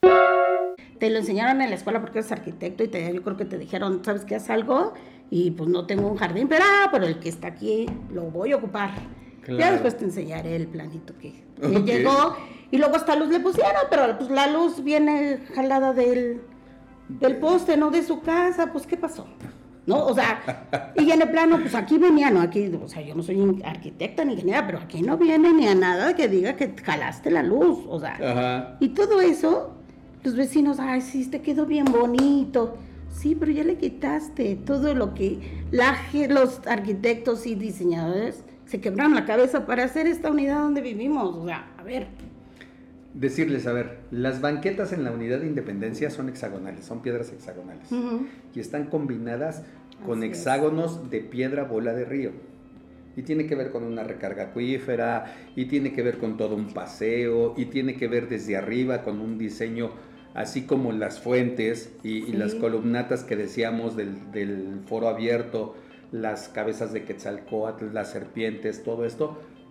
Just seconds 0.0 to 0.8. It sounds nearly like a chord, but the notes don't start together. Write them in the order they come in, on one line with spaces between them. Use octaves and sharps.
F#4 C#5 E5 F5